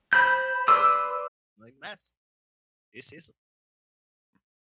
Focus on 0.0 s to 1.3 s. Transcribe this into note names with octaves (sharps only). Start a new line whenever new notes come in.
C5 B5 G6
B4 D5 C6 D6 E6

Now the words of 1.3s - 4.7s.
No hay más. Es eso.